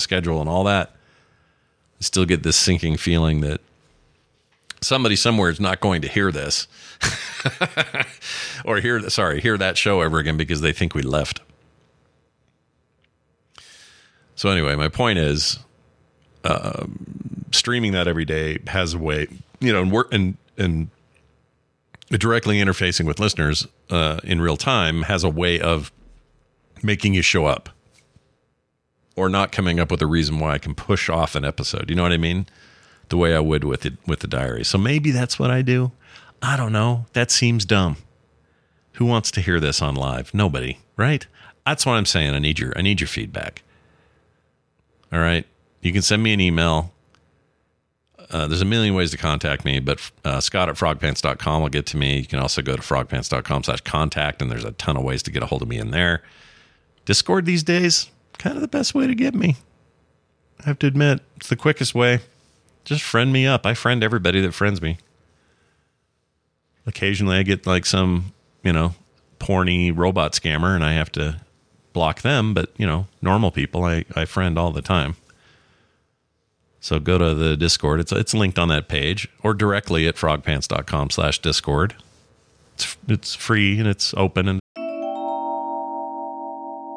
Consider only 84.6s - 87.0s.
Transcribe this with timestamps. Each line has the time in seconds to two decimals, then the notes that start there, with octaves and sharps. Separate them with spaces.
84.76 A#3 C#4 E4 E5
84.89 D5
85.02 G5
85.15 A#5
85.28 A#5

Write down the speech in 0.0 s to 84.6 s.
schedule and all that, I still get this sinking feeling that somebody somewhere is not going to hear this or hear sorry hear that show ever again because they think we left so anyway my point is uh, streaming that every day has a way you know and work and and directly interfacing with listeners uh, in real time has a way of making you show up or not coming up with a reason why I can push off an episode. You know what I mean? The way I would with it with the diary. So maybe that's what I do. I don't know. That seems dumb. Who wants to hear this on live? Nobody, right? That's what I'm saying. I need your I need your feedback. All right. You can send me an email. Uh, there's a million ways to contact me, but uh, Scott at frogpants.com will get to me. You can also go to frogpants.com slash contact, and there's a ton of ways to get a hold of me in there. Discord these days, kind of the best way to get me. I have to admit, it's the quickest way. Just friend me up. I friend everybody that friends me. Occasionally, I get like some, you know, porny robot scammer, and I have to block them, but you know, normal people I, I friend all the time. So go to the Discord. It's it's linked on that page or directly at frogpants.com slash discord. It's it's free and it's open and